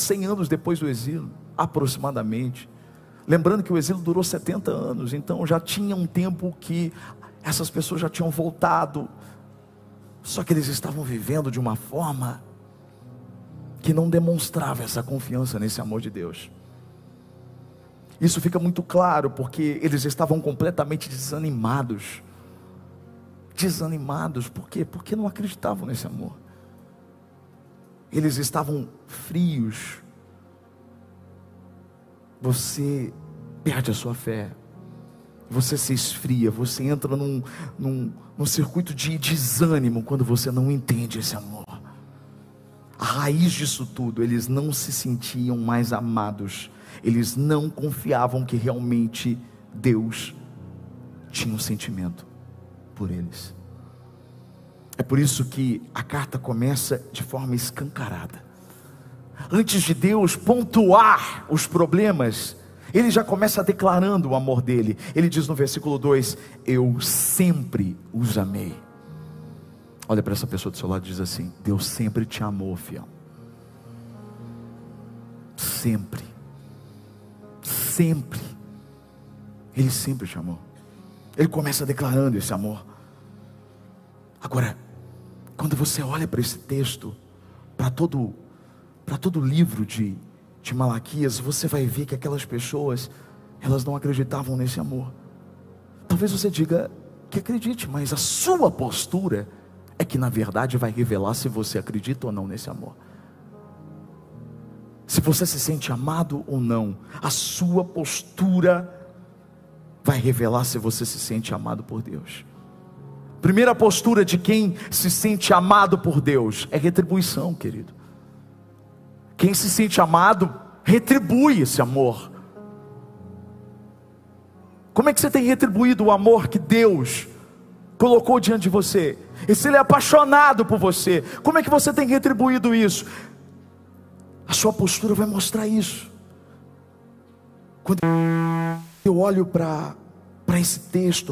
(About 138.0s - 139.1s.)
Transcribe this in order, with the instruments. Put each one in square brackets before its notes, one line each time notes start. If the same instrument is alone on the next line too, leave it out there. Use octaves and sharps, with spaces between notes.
[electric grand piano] E3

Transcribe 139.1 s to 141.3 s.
eu olho para esse texto,